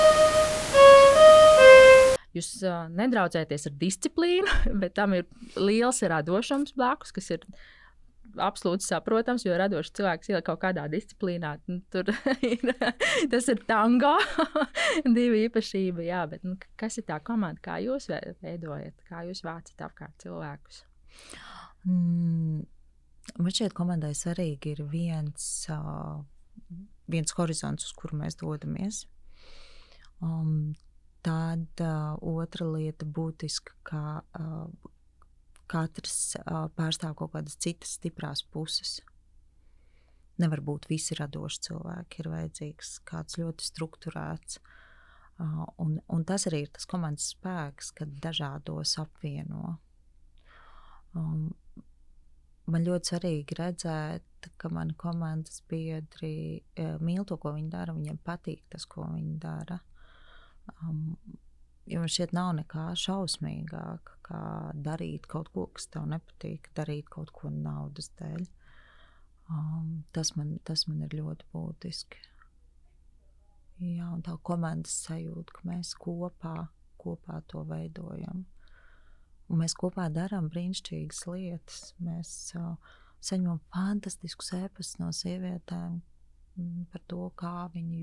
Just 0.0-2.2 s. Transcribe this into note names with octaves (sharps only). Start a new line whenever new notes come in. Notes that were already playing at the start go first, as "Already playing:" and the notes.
Already playing: D#5
C#5
D#5
C5